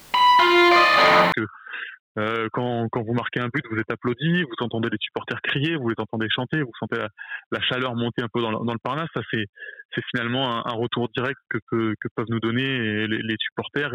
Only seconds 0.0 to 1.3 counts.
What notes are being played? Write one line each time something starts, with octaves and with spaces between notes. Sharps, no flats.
B5
F4
D5 D#5
F2 A2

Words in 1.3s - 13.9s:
que euh, quand, quand vous marquez un but, vous êtes applaudi, vous entendez les supporters crier, vous les entendez chanter, vous sentez la, la chaleur monter un peu dans le, dans le Parnasse. Ça, c'est, c'est finalement un, un, retour direct que, peut, que peuvent nous donner les, les supporters